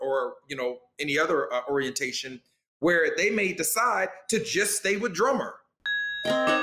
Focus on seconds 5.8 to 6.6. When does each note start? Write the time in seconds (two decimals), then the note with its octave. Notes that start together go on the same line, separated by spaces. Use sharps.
5.86 G#6
6.25 C4 A#4 D#5 G5
6.47 D#4 C#5 F#5 D6